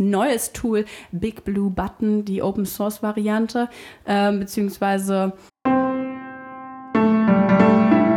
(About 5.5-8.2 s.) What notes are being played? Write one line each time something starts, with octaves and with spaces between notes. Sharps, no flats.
C4
A3
G3
G3
A3
E4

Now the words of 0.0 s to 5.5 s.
neues Tool, Big Blue Button, die Open Source Variante, äh, beziehungsweise